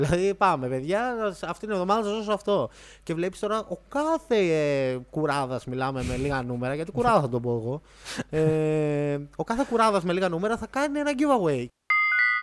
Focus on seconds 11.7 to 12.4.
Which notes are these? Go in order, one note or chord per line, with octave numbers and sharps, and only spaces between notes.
D#6 C7
F#6
B6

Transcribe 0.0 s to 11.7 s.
Δηλαδή, πάμε, παιδιά, αυτή την εβδομάδα θα δώσω αυτό. Και βλέπεις τώρα ο κάθε ε, κουράδας, μιλάμε με λίγα νούμερα, γιατί κουράδα θα το πω εγώ. Ε, ο κάθε κουράδας με λίγα νούμερα θα κάνει ένα giveaway.